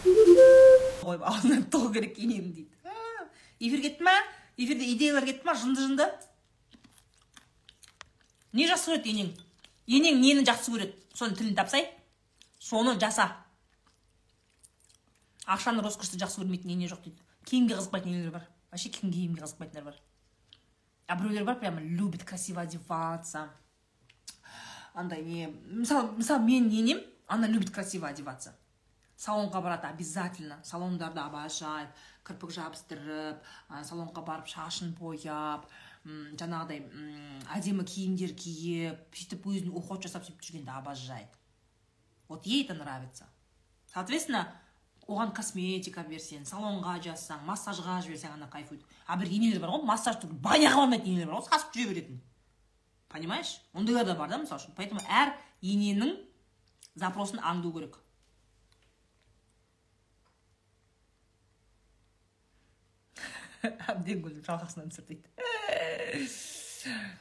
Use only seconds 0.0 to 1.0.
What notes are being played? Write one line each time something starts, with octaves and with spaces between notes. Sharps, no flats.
F#4
A4
F4
C5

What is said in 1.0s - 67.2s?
қойып алдынан тығу керек енем дейді. Эфир кетті ма? Эфирде идеялар кетті ма? Жынды жынды не жақсы көреді енең. енең нені жақсы көреді соны тілін тапсай соны жаса. Ақшаны роскошты жақсы көрмейтін ене жоқ дейді. Киімге қызықпайтын енелер бар. Вообще киімге қызықпайтындар бар. А біреулер бар прямо любит красиво одеваться. Андай не мысалы мысалы менің енем она любит красиво одеваться. Салонға барады обязательно. Салондарды обожает кірпік жабыстырып салонға барып шашын бояп жаңағыдай әдемі киімдер киіп сөйтіп өзін уход жасап сөйтіп жүргенді обожает. Вот ей это нравится. Соответственно оған косметика берсең салонға жазсаң массажға жіберсең ана кайфует. А бір енелер бар ғой массаж баняға бармайтын енелер бар ғой сасып жүре беретін. Понимаешь? Ондайлар да бар да мысалы үшін. Поэтому әр ененің запросын аңду керек. Әбден күлдім шалқасынан түсір дейді